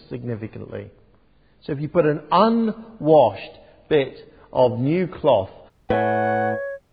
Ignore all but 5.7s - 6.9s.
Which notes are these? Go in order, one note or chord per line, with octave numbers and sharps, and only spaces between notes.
A2 B4 C#5 E5 F#5 G#5